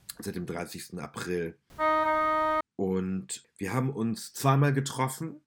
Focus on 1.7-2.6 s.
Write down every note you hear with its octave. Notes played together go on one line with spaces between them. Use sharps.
D#4
D#4